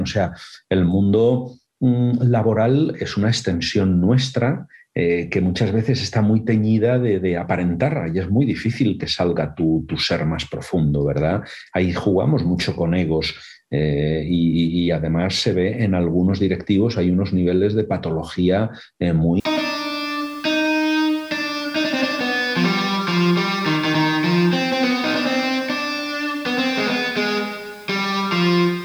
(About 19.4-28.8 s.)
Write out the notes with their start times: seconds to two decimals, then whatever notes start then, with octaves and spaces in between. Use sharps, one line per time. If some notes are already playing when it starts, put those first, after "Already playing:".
19.46 D#4
19.58 D4
20.45 D#4
21.32 D4
21.76 D#4
21.85 D4
21.94 C4
22.03 D4
22.21 B3
22.56 F3
22.64 G3
23.08 F3
23.37 G3
23.66 D#3
23.85 D#3
23.95 D#3
24.24 F3
24.53 C4
24.72 C4
24.83 B3
25.04 D#4
25.16 D4
25.26 C4
25.70 D4
26.46 B3
26.58 C4
26.77 G#3
26.87 B3
27.17 G#3
27.89 G3
28.32 F3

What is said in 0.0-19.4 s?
O sea, el mundo mm, laboral es una extensión nuestra eh, que muchas veces está muy teñida de, aparentar y es muy difícil que salga tu, ser más profundo, ¿verdad? Ahí jugamos mucho con egos Eh, y, además se ve en algunos directivos hay unos niveles de patología eh, muy